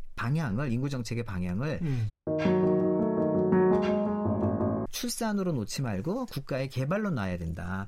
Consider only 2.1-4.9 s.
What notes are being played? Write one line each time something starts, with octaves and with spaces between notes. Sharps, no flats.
D#3
F#3
D#3
D#3
A3
D#3
F#3
F#3
G#3
G#3
G#3
A1
A1
A1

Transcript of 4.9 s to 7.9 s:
출산으로 놓지 말고 국가의 개발로 놔야 된다.